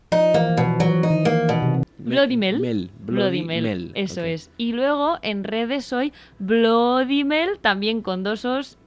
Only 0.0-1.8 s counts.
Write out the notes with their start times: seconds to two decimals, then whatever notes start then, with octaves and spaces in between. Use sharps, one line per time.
0.12 F3 D#4
0.34 E3 A#3
0.49 E3
0.57 B2
0.65 F3
0.80 E3 F#3
0.95 E3
1.03 D#4
1.10 D#3
1.25 A#3
1.49 B2
1.62 C3